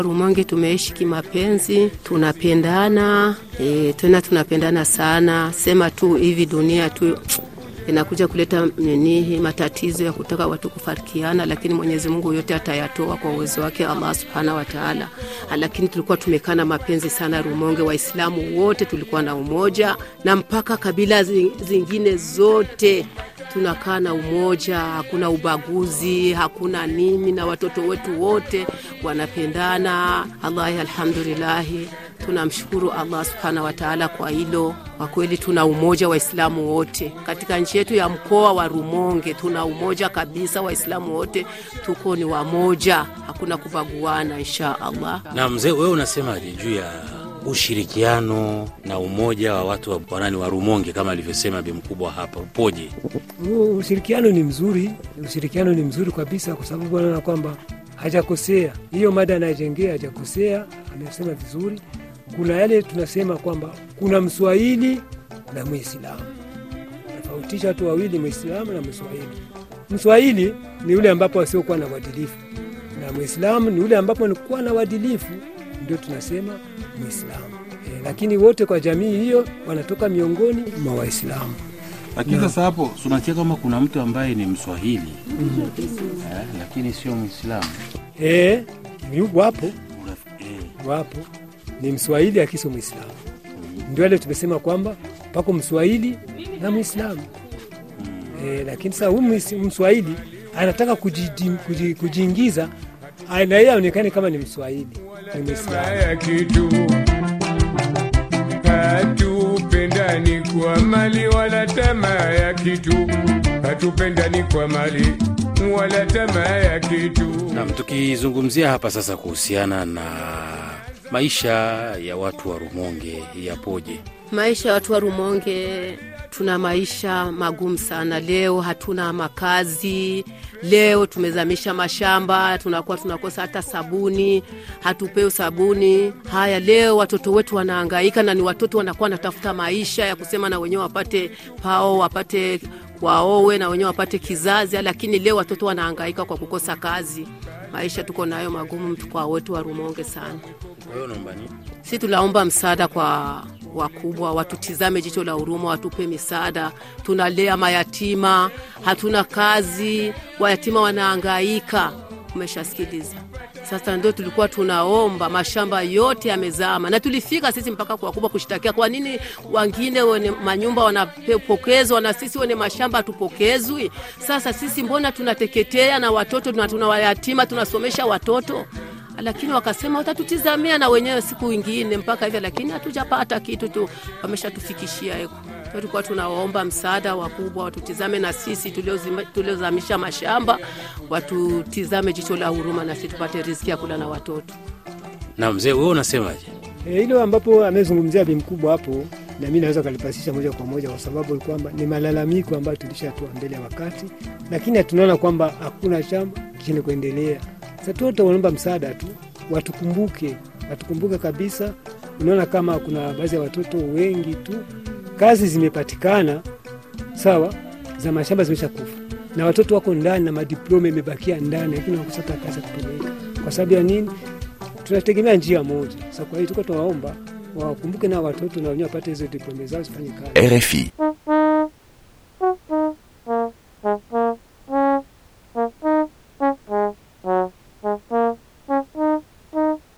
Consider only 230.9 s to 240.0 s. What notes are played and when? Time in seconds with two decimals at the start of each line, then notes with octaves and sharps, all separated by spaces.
231.00 D#4
231.28 D#4
232.42 F#4
232.71 D#4
233.28 A#3
233.85 G#3
234.13 A#3
234.71 C#4
235.56 A#3
235.84 D#4
236.41 C#4
236.70 G#3
237.26 F#3
237.84 G#3
238.12 A#3
238.70 C#4
238.98 D#4
239.55 D#4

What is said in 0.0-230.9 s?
Rumonge tumeishi kimapenzi, tunapendana e, tena tunapendana sana. Sema tu hivi dunia tu inakuja kuleta nini matatizo ya kutaka watu kufarikiana, lakini Mwenyezi Mungu yote atayatoa kwa uwezo wake Allah subhanahu wa taala. Lakini tulikuwa tumekana mapenzi sana Rumonge, Waislamu wote tulikuwa na umoja, na mpaka kabila zingine zote tunakaa na umoja, hakuna ubaguzi, hakuna nini, na watoto wetu wote wanapendana. Allahi, alhamdulillahi, tunamshukuru Allah subhanahu wa taala kwa hilo. Kwa kweli tuna umoja Waislamu wote katika nchi yetu ya mkoa wa Rumonge, tuna umoja kabisa. Waislamu wote tuko ni wamoja, hakuna kubaguana, insha Allah. Na mzee, wewe unasemaje juu ya ushirikiano na umoja wa watu wa wanani wa Rumonge kama alivyosema bi mkubwa hapa, upoje? Ushirikiano ni mzuri, ushirikiano ni mzuri kabisa, kwa sababu anaona kwamba hajakosea. Hiyo mada anayejengea hajakosea, amesema vizuri. Kuna yale tunasema kwamba kuna Mswahili na Mwislamu, tofautisha watu wawili, Mwislamu na Mswahili. Mswahili ni yule ambapo wasiokuwa na uadilifu, na Mwislamu ni yule ambapo nikuwa na uadilifu, ndio tunasema Mwislamu. E, lakini wote kwa jamii hiyo wanatoka miongoni mwa Waislamu. Lakini sasa hapo tunatia kama kuna mtu ambaye ni Mswahili. Eh, lakini sio Mwislamu E, wapo. Eh, wapo ni Mswahili akiso Mwislamu. Ndio ale tumesema kwamba pako Mswahili na Mwislamu e, lakini sasa huyu Mswahili anataka kujiingiza kuji- a- na yeye aonekane kama ni Mswahili ni Mwislamu. hatupendani kwa mali wala tamaa ya kitu hatupendani kwa mali wala tamaa ya kitu Nam, tukizungumzia hapa sasa kuhusiana na maisha ya watu wa Rumonge yapoje? Maisha ya watu wa Rumonge, tuna maisha magumu sana. Leo hatuna makazi, leo tumezamisha mashamba, tunakuwa tunakosa hata sabuni, hatupewi sabuni. Haya, leo watoto wetu wanaangaika, na ni watoto wanakuwa wanatafuta maisha ya kusema na wenyewe wapate pao, wapate waowe na wenyewe wapate kizazi, lakini leo watoto wanaangaika kwa kukosa kazi. Maisha tuko nayo magumu kwa wetu wa Rumonge sana. Si tunaomba msaada kwa wakubwa, watutizame jicho la huruma, watupe misaada. Tunalea mayatima, hatuna kazi, wayatima wanaangaika. Umeshasikiliza? Sasa ndio tulikuwa tunaomba, mashamba yote yamezama, na tulifika sisi mpaka kwa wakubwa kushtakia, kwa nini wengine wenye manyumba wanapokezwa na sisi wenye mashamba hatupokezwi? Sasa sisi mbona tunateketea na watoto tuna, tuna wayatima tunasomesha watoto lakini wakasema watatutizamia na wenyewe siku ingine mpaka hivyo, lakini hatujapata kitu tu, wameshatufikishia heko. Tulikuwa tunawaomba msaada wakubwa, watutizame na sisi tuliozamisha mashamba, watutizame jicho la huruma na sisi tupate riziki ya kula na watoto. Na mzee, wewe unasemaje? E, hilo ambapo amezungumzia bi mkubwa hapo, na mimi naweza kalipasisha moja kwa moja, kwa sababu ni kwamba ni malalamiko ambayo tulishatoa mbele ya wakati, lakini tunaona kwamba hakuna chama chenye kuendelea. Sasa tuote wanaomba msaada tu, watukumbuke, watukumbuke kabisa. Unaona kama kuna baadhi ya watoto wengi tu, kazi zimepatikana sawa, za mashamba zimesha kufa na watoto wako ndani na madiploma imebakia ndani, lakini wakusata kazi ya kutumika. Kwa sababu ya nini? tunategemea njia moja. Sasa kwa hiyo tuko tunawaomba wakumbuke na watoto na wenyewe wapate hizo diploma zao zifanye kazi. RFI.